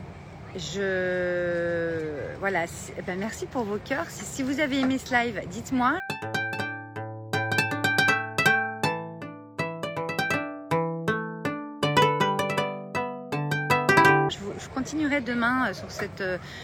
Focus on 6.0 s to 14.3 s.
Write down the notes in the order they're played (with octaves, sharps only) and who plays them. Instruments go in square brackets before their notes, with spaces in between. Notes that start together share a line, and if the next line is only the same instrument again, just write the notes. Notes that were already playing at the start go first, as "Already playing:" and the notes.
Already playing: [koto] G5
A5
A2
G5
A5
D4 G5
A2
A2 G5
G5
A5
D4
G5
G5
A3 E5
E5
A3 G5
E3 A5
D4
E3 E5
D5
E3
E5
G5
D4 E5
E3
A3
D4
D3 D5
B4
A4
G3 B4
D5
E5
B3 D5
B3 E5
D3 A5
G5
B3 E5
G4
E4
D3 G4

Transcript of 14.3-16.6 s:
Je, je, continuerai demain euh, sur cette euh,